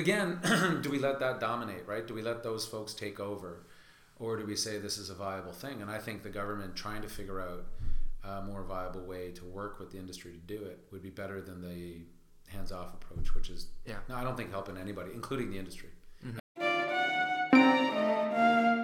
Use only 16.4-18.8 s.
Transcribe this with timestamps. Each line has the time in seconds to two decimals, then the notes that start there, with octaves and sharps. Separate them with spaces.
16.58 F4 D5
16.92 F#5
17.53 C4 D5 A#5 D7
17.93 A3 D#5
18.33 A#3 F5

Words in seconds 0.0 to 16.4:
again do we let that dominate right do we let those folks take over or do we say this is a viable thing and i think the government trying to figure out a more viable way to work with the industry to do it would be better than the hands-off approach which is Yeah. no i don't think helping anybody including the industry. Mm-hmm.